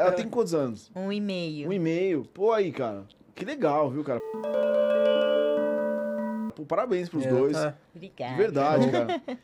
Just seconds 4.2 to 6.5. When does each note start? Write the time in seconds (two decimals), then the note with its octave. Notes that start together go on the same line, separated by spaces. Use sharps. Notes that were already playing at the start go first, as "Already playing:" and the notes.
Already playing: A4
4.34 A3
4.44 D5
4.54 A3 C5
4.63 D5
4.74 A3 C5
4.90 A4 D5
5.06 C5
5.15 D4
5.21 D5
5.36 A4
5.57 A3
5.78 A3
5.98 A3
6.18 A3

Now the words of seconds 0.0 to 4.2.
Ela tem quantos anos? Um e meio. Um e meio. Pô, aí, cara. Que legal, viu, cara?